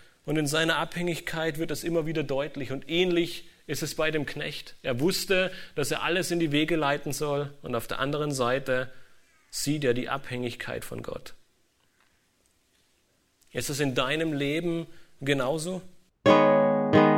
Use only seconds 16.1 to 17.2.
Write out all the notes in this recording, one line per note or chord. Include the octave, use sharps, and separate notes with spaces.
D#3 G#3 B3 C#5
D#3 G#3 B3